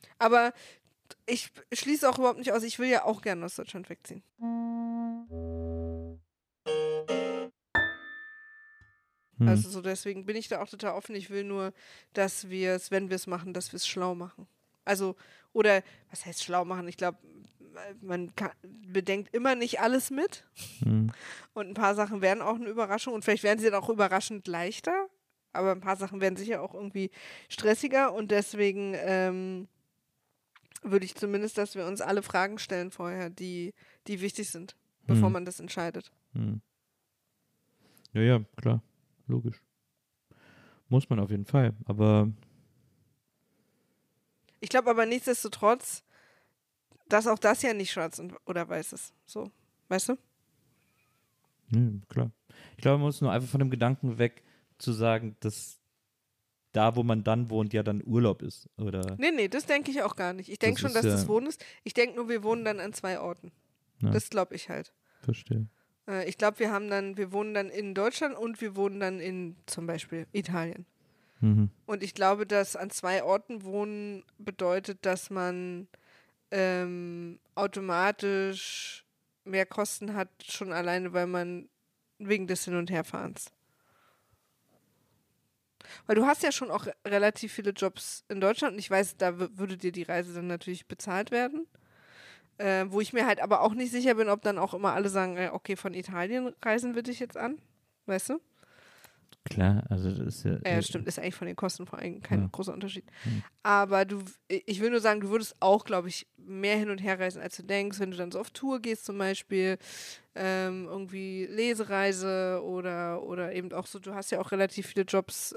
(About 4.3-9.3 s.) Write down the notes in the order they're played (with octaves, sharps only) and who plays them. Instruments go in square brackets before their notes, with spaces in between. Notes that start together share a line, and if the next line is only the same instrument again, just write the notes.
[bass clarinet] A#3
E2
[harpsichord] D#3 C#5 G5
F#3 C4 C#4 A4 A#4 D#5
[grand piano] A6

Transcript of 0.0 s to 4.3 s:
Aber ich schließe auch überhaupt nicht aus, ich will ja auch gerne aus Deutschland wegziehen.